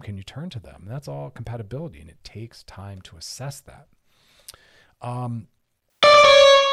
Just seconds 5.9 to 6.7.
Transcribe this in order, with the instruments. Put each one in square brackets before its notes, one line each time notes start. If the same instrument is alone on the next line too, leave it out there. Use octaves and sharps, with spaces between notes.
[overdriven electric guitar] D5
D5
C#5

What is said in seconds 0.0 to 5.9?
Can you turn to them? And that's all compatibility, and it takes time to assess that. Um,